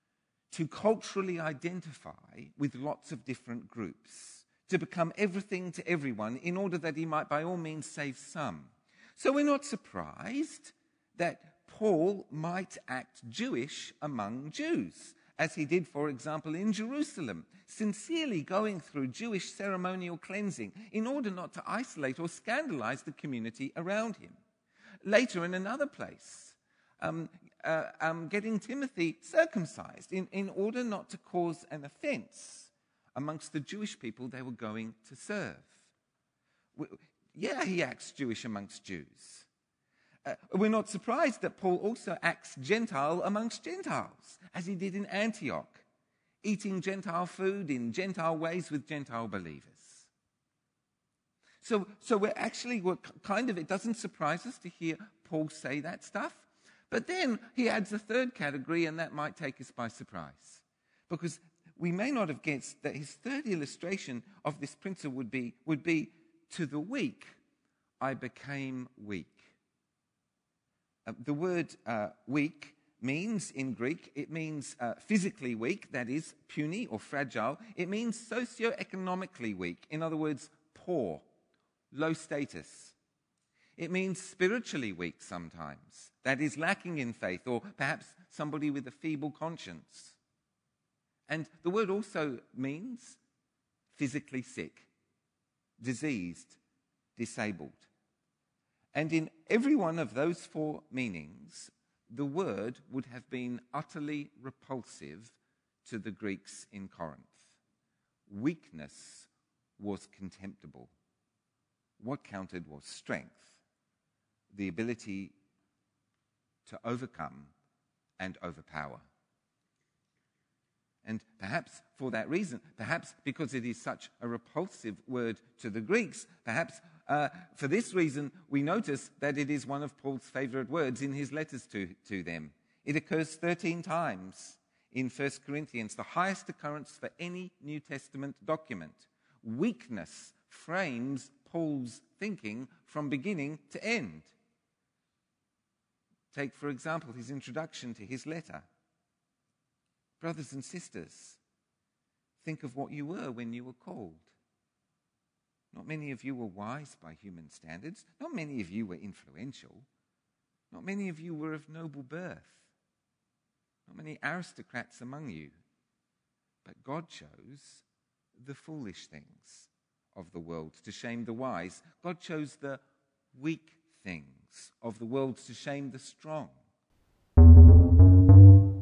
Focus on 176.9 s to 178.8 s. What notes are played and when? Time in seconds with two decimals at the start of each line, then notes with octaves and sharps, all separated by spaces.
177.37 E2
177.57 E2
177.68 F2
177.99 F#2
178.29 G2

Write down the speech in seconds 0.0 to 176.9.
to culturally identify with lots of different groups, to become everything to everyone in order that he might by all means save some. So we're not surprised that Paul might act Jewish among Jews, as he did, for example, in Jerusalem, sincerely going through Jewish ceremonial cleansing in order not to isolate or scandalize the community around him. Later, in another place, um, uh, um, getting Timothy circumcised in, in order not to cause an offense amongst the Jewish people they were going to serve. Yeah, he acts Jewish amongst Jews. Uh, we're not surprised that Paul also acts Gentile amongst Gentiles, as he did in Antioch, eating Gentile food in Gentile ways with Gentile believers. So, so we're actually, we're kind of, it doesn't surprise us to hear Paul say that stuff. But then he adds a third category, and that might take us by surprise. Because we may not have guessed that his third illustration of this principle would be, would be to the weak, I became weak. Uh, the word uh, weak means in Greek, it means uh, physically weak, that is, puny or fragile. It means socioeconomically weak, in other words, poor, low status. It means spiritually weak sometimes, that is, lacking in faith, or perhaps somebody with a feeble conscience. And the word also means physically sick, diseased, disabled. And in every one of those four meanings, the word would have been utterly repulsive to the Greeks in Corinth. Weakness was contemptible. What counted was strength the ability to overcome and overpower. And perhaps for that reason, perhaps because it is such a repulsive word to the Greeks, perhaps uh, for this reason, we notice that it is one of Paul's favorite words in his letters to, to them. It occurs 13 times in 1 Corinthians, the highest occurrence for any New Testament document. Weakness frames Paul's thinking from beginning to end. Take, for example, his introduction to his letter. Brothers and sisters, think of what you were when you were called. Not many of you were wise by human standards. Not many of you were influential. Not many of you were of noble birth. Not many aristocrats among you. But God chose the foolish things of the world to shame the wise. God chose the weak things of the world to shame the strong.